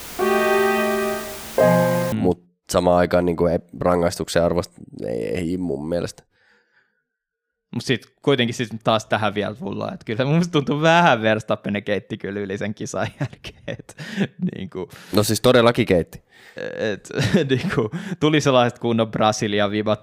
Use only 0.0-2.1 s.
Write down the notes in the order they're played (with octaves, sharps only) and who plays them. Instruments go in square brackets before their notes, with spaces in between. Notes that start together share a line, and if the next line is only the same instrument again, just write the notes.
[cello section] A3 G4 D#5 [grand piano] F#4
[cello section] B2 F3 [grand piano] C5 D#5 G#5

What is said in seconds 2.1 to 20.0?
mutta samaan aikaan niin kuin ei, rangaistuksen arvosta ei, ei mun mielestä. Mutta sitten kuitenkin sit taas tähän vielä tullaan, että kyllä mun tuntuu vähän Verstappen keitti kyllä yli sen kisan jälkeen. Et, niin kuin, no siis todellakin keitti. Et, niin kuin, tuli sellaiset kunnon Brasilian viivat.